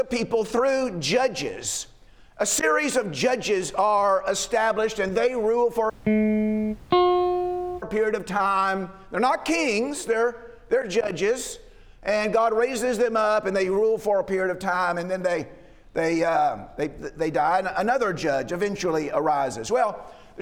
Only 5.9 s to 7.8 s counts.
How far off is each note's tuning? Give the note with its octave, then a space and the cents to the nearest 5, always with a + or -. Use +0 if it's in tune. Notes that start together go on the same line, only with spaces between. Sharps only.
A3 -45
F4 +45